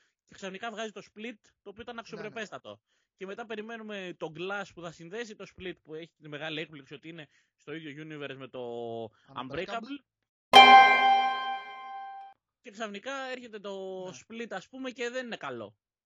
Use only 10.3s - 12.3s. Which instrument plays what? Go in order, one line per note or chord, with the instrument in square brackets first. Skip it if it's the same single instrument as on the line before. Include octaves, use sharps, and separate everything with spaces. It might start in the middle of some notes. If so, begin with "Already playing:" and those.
[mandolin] G5 C6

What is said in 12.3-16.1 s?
και ξαφνικά έρχεται το Ναι. Split ας πούμε και δεν είναι καλό.